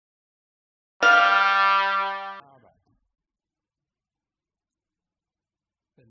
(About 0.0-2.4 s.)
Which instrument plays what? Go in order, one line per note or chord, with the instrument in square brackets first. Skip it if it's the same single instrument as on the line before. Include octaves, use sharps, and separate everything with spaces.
[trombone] G3 [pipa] F5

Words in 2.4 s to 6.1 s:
Arbeit. Wenn